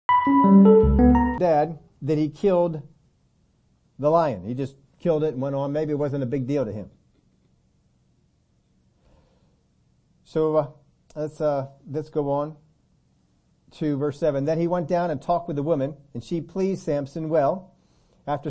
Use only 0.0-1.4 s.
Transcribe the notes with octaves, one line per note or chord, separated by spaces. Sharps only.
B5
C#4
G3
A4
C#2
B3
A#5